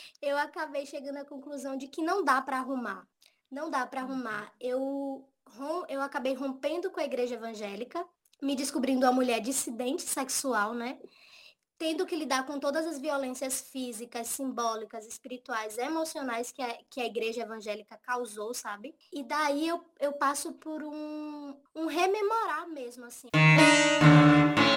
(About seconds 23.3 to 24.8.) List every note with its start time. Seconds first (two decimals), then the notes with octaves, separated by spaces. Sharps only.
23.34 D#3
23.56 D4 D#4
24.01 D#2 D3
24.57 A2 C#4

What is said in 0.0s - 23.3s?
eu acabei chegando à conclusão de que não dá para arrumar. Não dá para arrumar. Eu, eu acabei rompendo com a igreja evangélica, me descobrindo uma mulher dissidente sexual, né? Tendo que lidar com todas as violências físicas, simbólicas, espirituais, emocionais que a, que a igreja evangélica causou, sabe? E daí eu, eu passo por um, um rememorar mesmo, assim.